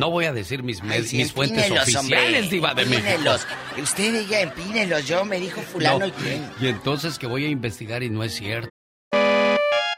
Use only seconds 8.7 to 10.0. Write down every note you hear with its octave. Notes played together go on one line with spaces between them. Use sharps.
G#3 B3 D5
F5 G#5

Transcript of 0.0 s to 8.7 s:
No voy a decir mis, Ay, sí, mis fuentes empínelos, hombre, oficiales, Diva de México. Usted ella empínelos, yo me dijo fulano No, y quién. Y entonces que voy a investigar y no es cierto.